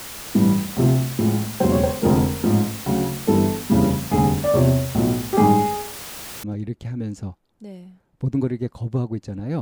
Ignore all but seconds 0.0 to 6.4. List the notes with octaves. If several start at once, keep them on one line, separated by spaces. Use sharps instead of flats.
A1 G2 E3 G3
D2 C3 F3
A1 A2 F3 G#3
E1 D#2 C#3 F#3 C5
C#5
C5
F1 F2 D3 F3 G#3 A#4
A1 G#2 F3
D2 C#3 F#3
G1 G2 E3 G3 A4
F1 D#2 C#3 E3 G3
F1 D#2 D3 G3 G#4
D5
E2 C3 F3 C#5
B1 A2 F3
G4
A1 G2 D#3 G#3 G#4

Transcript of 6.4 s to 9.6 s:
막 이렇게 하면서 네. 모든 걸 이렇게 거부하고 있잖아요.